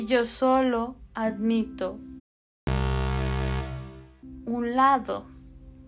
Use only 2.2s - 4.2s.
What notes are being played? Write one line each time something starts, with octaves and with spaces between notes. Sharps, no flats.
C2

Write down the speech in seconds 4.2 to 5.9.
un lado,